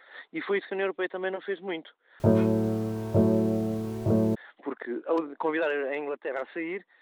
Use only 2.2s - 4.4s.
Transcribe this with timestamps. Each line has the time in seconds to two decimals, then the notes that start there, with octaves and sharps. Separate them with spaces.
2.24 A2 F#3 A3
3.14 A2 F#3 A3
4.06 A2 F#3 A3